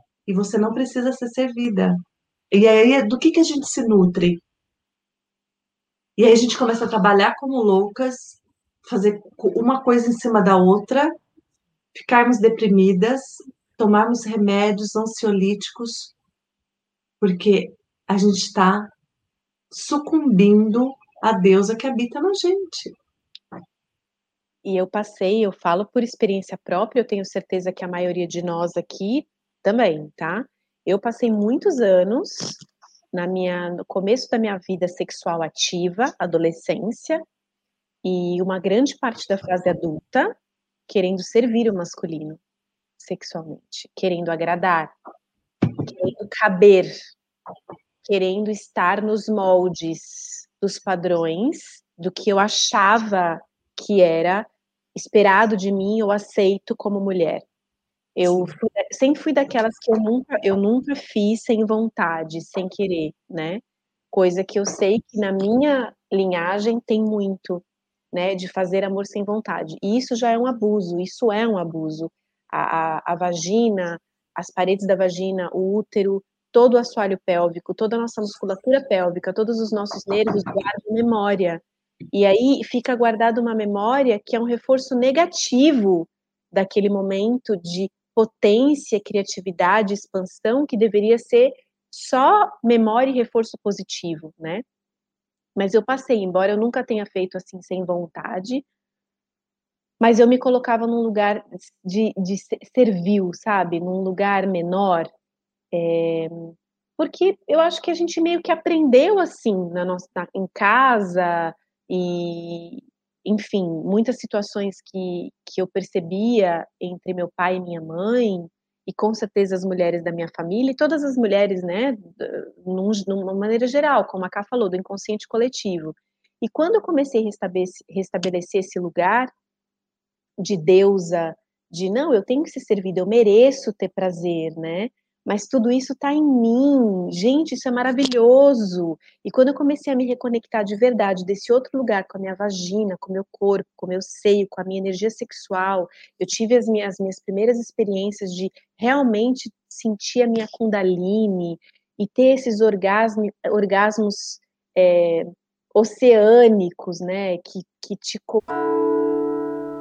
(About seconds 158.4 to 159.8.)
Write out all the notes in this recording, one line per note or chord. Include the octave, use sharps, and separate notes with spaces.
D3 E4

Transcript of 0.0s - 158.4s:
E você não precisa ser servida. E aí, do que, que a gente se nutre? E aí a gente começa a trabalhar como loucas, fazer uma coisa em cima da outra, ficarmos deprimidas, tomarmos remédios ansiolíticos, porque a gente está sucumbindo à deusa que habita na gente. E eu passei, eu falo por experiência própria, eu tenho certeza que a maioria de nós aqui também, tá? Eu passei muitos anos na minha, no começo da minha vida sexual ativa, adolescência, e uma grande parte da fase adulta, querendo servir o masculino sexualmente, querendo agradar, querendo caber, querendo estar nos moldes dos padrões do que eu achava que era esperado de mim ou aceito como mulher. Eu fui, sempre fui daquelas que eu nunca, eu nunca fiz sem vontade, sem querer, né? Coisa que eu sei que na minha linhagem tem muito, né? De fazer amor sem vontade. E isso já é um abuso, isso é um abuso. A, a, a vagina, as paredes da vagina, o útero, todo o assoalho pélvico, toda a nossa musculatura pélvica, todos os nossos nervos guardam memória. E aí fica guardada uma memória que é um reforço negativo daquele momento de potência, criatividade, expansão que deveria ser só memória e reforço positivo, né? Mas eu passei, embora eu nunca tenha feito assim sem vontade, mas eu me colocava num lugar de, de servil, sabe? Num lugar menor, é, porque eu acho que a gente meio que aprendeu assim na nossa, em casa e, enfim, muitas situações que, que eu percebia entre meu pai e minha mãe, e com certeza as mulheres da minha família, e todas as mulheres, né, num, numa maneira geral, como a Ká falou, do inconsciente coletivo. E quando eu comecei a restabelecer, restabelecer esse lugar de deusa, de não, eu tenho que ser servida, eu mereço ter prazer, né? Mas tudo isso está em mim. Gente, isso é maravilhoso. E quando eu comecei a me reconectar de verdade desse outro lugar, com a minha vagina, com o meu corpo, com o meu seio, com a minha energia sexual, eu tive as minhas, as minhas primeiras experiências de realmente sentir a minha kundalini e ter esses orgasmos, é, oceânicos, né, que, que, te,